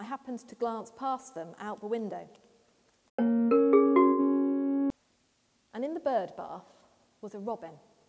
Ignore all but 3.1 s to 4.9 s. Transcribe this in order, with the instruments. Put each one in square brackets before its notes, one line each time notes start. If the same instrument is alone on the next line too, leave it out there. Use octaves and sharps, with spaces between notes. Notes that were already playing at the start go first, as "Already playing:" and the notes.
[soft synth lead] A#3 [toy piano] C#5
[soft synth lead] C#4 [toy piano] A#4
[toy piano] G#4
F#4
[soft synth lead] C#4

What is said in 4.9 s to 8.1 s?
And in the bird bath was a robin